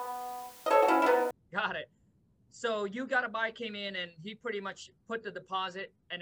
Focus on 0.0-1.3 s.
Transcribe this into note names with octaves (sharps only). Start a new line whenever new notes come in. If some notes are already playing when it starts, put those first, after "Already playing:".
Already playing: B3
D#5
A4 C#5
F#4
C#4 E4
E4
B3 D#4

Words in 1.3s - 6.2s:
Got it. So you got a buy came in and he pretty much put the deposit and